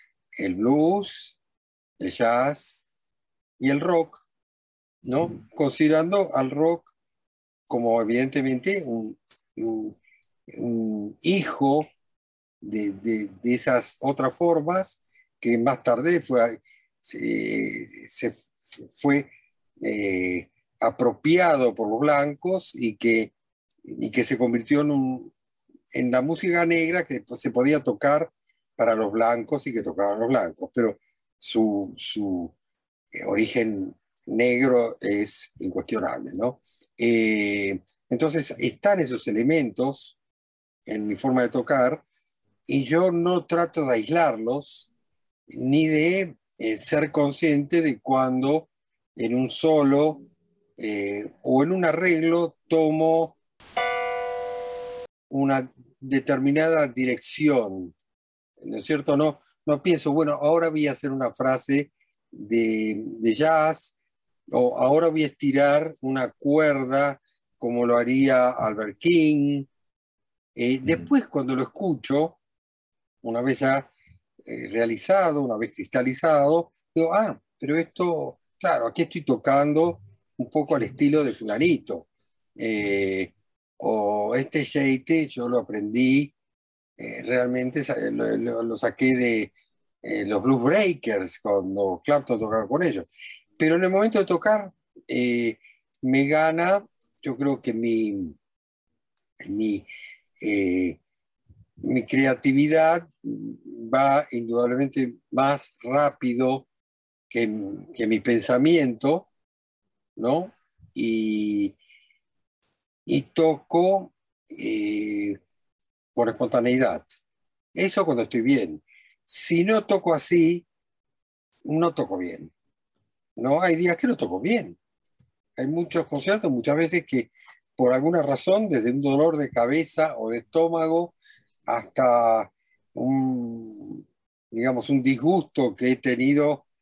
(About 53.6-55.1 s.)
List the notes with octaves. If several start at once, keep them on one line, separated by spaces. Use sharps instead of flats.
B4 D5 F5 F#5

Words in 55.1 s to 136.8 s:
una determinada dirección. ¿No es cierto? No, no pienso, bueno, ahora voy a hacer una frase de, de jazz o ahora voy a estirar una cuerda como lo haría Albert King. Eh, mm. Después, cuando lo escucho, una vez ya eh, realizado, una vez cristalizado, digo, ah, pero esto, claro, aquí estoy tocando un poco al estilo de fulanito. Eh, o este jeite yo lo aprendí eh, realmente lo, saqué de eh, los Blue Breakers cuando Clapton tocaba con ellos. Pero en el momento de tocar, me gana, yo creo que mi, mi, mi creatividad va indudablemente más rápido que, mi pensamiento, ¿no? Y, y toco eh, por espontaneidad. Eso cuando estoy bien. Si no toco así, no toco bien. No, hay días que no toco bien. Hay muchos conciertos, muchas veces que por alguna razón, desde un dolor de cabeza o de estómago hasta un, digamos, un disgusto que he tenido